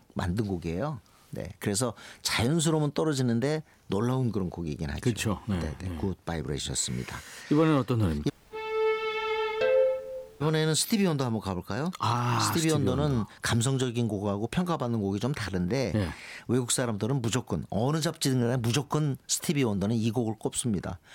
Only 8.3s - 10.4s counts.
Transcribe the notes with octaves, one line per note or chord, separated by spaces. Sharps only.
A4
C5 E5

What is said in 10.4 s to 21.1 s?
이번에는 스티비 원더 한번 가볼까요? 아, 스티비 스티비 원더는 원더. 감성적인 곡하고 평가받는 곡이 좀 다른데 네. 외국 사람들은 무조건 어느 잡지든 무조건 스티비 원더는 이 곡을 꼽습니다.